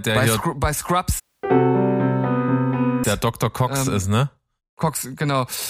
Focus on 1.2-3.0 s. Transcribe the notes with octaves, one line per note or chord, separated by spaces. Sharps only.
G4
C3 F#4 A4
G3
C3
B3
C3
B3